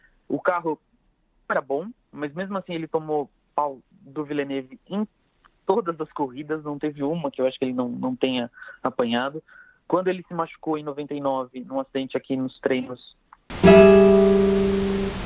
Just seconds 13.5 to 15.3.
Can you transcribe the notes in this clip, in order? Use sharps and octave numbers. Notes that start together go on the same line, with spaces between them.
G3 G#4 E5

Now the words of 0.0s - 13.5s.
O carro era bom, mas mesmo assim ele tomou pau do Villeneuve em todas as corridas, não teve uma que eu acho que ele não, não tenha apanhado. Quando ele se machucou em 99, num acidente aqui nos treinos